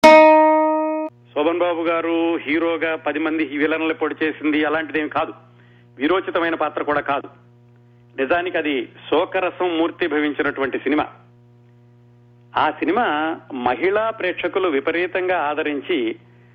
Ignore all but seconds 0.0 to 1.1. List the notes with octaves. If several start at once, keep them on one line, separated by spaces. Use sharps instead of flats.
D#4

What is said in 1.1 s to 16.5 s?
శోభన్ బాబు గారు హీరోగా పది మంది విలన్లు పొడి చేసింది అలాంటిదేం కాదు. వీరోచితమైన పాత్ర కూడా కాదు. నిజానికి అది శోకరసం మూర్తి భవించినటువంటి సినిమా. ఆ సినిమా మహిళా ప్రేక్షకులు విపరీతంగా ఆదరించి